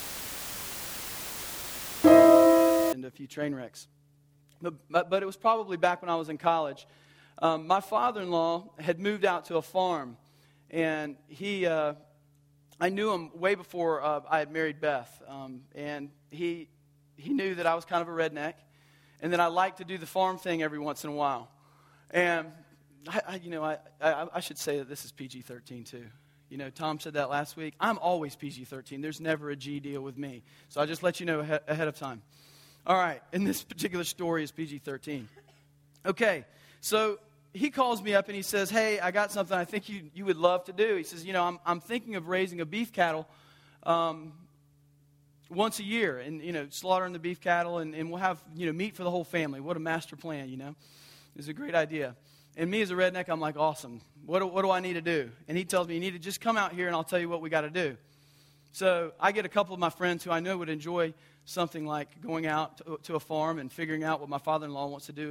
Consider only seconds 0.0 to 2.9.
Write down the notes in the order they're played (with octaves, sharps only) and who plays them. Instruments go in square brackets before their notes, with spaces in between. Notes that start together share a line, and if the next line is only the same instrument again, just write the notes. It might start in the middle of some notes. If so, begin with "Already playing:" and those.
[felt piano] E4 C5 D#5